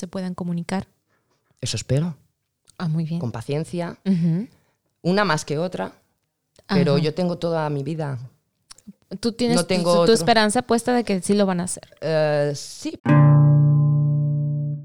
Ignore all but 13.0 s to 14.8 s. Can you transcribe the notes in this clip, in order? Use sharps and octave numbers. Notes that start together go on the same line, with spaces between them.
A#2 D3